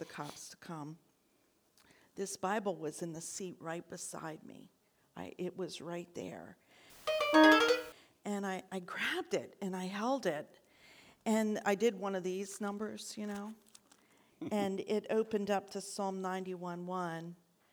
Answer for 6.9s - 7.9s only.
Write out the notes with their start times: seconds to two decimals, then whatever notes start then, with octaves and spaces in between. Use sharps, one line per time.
7.07 D#5
7.20 D5
7.34 D#4 C#5
7.44 G#4
7.52 A4
7.60 A#4
7.68 B4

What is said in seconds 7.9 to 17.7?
And I, I grabbed it and I held it. And I did one of these numbers, you know and it opened up to Psalm 91:1,